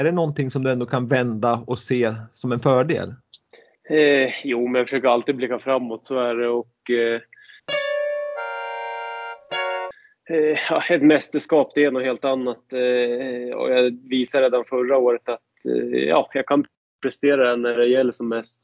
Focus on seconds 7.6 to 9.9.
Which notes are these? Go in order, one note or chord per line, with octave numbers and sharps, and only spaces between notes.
C#5 D5
A#4 F5 G5
F#4 A#4 C#5 F5